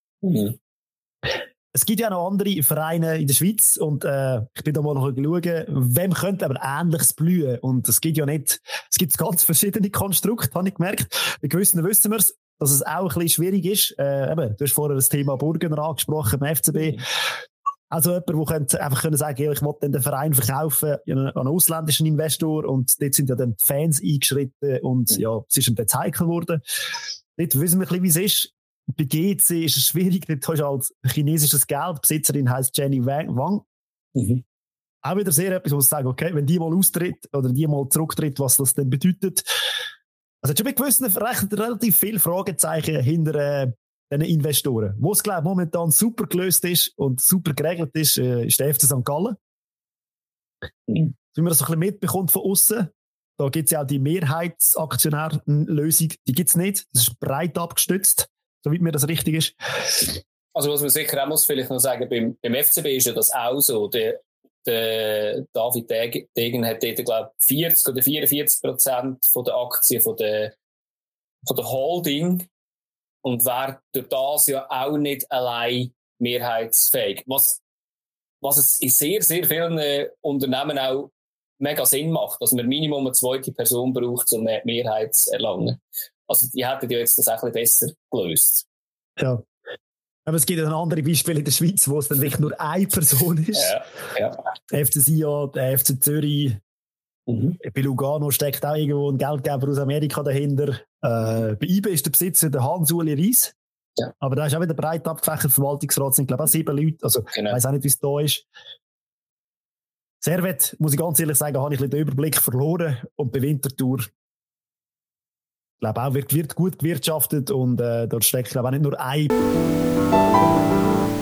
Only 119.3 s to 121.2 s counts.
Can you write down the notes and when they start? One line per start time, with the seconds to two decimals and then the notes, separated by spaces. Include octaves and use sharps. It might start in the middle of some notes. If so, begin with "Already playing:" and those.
Already playing: B3 A4
119.39 G2
119.54 E3
119.68 D4
119.82 B3
119.97 G2
120.12 G3 E5 A5
120.27 A2
120.34 G5 B5
120.41 E3
120.55 D4
120.71 G3
120.85 A2
121.00 D4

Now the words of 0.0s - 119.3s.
Mhm es gibt ja noch andere Vereine in der Schweiz und äh, ich bin da mal noch schauen, wem könnte aber Ähnliches blühen. Und es gibt ja nicht, es gibt ganz verschiedene Konstrukte, habe ich gemerkt. Bei gewissen wissen wir es, dass es auch ein bisschen schwierig ist. Äh, eben, du hast vorher das Thema Burgener angesprochen im FCB. Also jemand, der könnte einfach können sagen, ja, ich wollte den Verein verkaufen an einen ausländischen Investor und dort sind ja dann die Fans eingeschritten und ja, es ist dann heikel geworden. Dort wissen wir ein bisschen, wie es ist bei GC ist es schwierig, dort hast du als chinesisches Geld, Besitzerin heißt Jenny Wang. Mhm. Auch wieder sehr etwas, wo ich sage, okay, wenn die mal austritt oder die mal zurücktritt, was das denn bedeutet. Also, schon bei gewissen recht, relativ viele Fragezeichen hinter äh, diesen Investoren. Wo es, glaube momentan super gelöst ist und super geregelt ist, äh, ist der FC St. Gallen. Mhm. Wie man das so ein bisschen mitbekommt von außen, da gibt es ja auch die Mehrheitsaktionärlösung, die gibt es nicht. Das ist breit abgestützt soweit mir das richtig ist. Also was man sicher auch muss vielleicht noch sagen, beim, beim FCB ist ja das auch so. Der, der David Degen hat dort, glaube ich, 40 oder 44 Prozent von der Aktien von der, von der Holding und wäre durch das ja auch nicht allein mehrheitsfähig. Was, was es in sehr, sehr vielen Unternehmen auch mega Sinn macht, dass man Minimum eine zweite Person braucht, um eine Mehrheit zu erlangen. Also die hätten ja jetzt das auch ein bisschen besser gelöst. Ja. Aber es gibt ja andere Beispiele in der Schweiz, wo es dann wirklich nur eine Person ist. Ja, ja. Der FC Sion, der FC Zürich, mhm. bei Lugano steckt auch irgendwo ein Geldgeber aus Amerika dahinter. Äh, bei IBE ist der Besitzer der Hans-Uli Reis. Ja. Aber da ist auch wieder breit abgefächert. Verwaltungsrat sind, glaube ich, auch sieben Leute. Also, genau. ich weiß auch nicht, wie es da ist. Servet, muss ich ganz ehrlich sagen, habe ich ein bisschen den Überblick verloren. Und bei Winterthur glaube auch, wird, wird gut gewirtschaftet und äh, dort steckt, glaube auch nicht nur eine